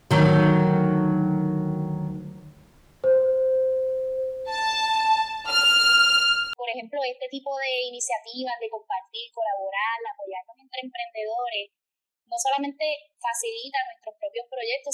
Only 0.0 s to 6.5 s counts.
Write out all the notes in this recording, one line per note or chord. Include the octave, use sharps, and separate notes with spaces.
D2 D#3 F#3
C5
A5
F6